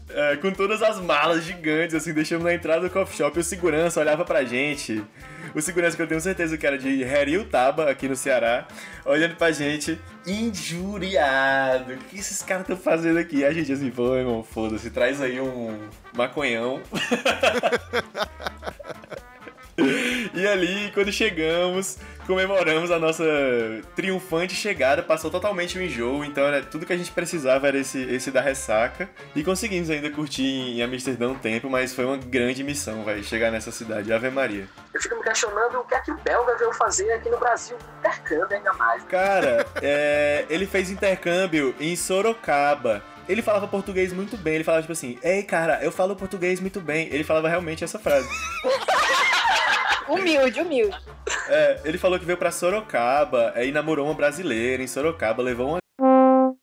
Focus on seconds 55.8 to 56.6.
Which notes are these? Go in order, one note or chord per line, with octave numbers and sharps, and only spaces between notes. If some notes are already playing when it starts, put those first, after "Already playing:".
C4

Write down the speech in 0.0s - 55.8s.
É, com todas as malas gigantes, assim, deixamos na entrada do coffee shop e o segurança olhava pra gente. O segurança que eu tenho certeza que era de Heriutaba, aqui no Ceará, olhando pra gente, injuriado. O que esses caras estão fazendo aqui? A gente assim, pô, irmão, foda-se, traz aí um maconhão. E ali, quando chegamos, comemoramos a nossa triunfante chegada, passou totalmente o enjoo, então era tudo que a gente precisava era esse, esse da ressaca. E conseguimos ainda curtir em Amsterdã um tempo, mas foi uma grande missão, vai chegar nessa cidade, Ave Maria. Eu fico me questionando o que é que o belga veio fazer aqui no Brasil, intercâmbio ainda mais. Cara, é, ele fez intercâmbio em Sorocaba. Ele falava português muito bem. Ele falava tipo assim: Ei, cara, eu falo português muito bem. Ele falava realmente essa frase. Humilde, humilde. É, ele falou que veio pra Sorocaba, aí namorou uma brasileira em Sorocaba, levou uma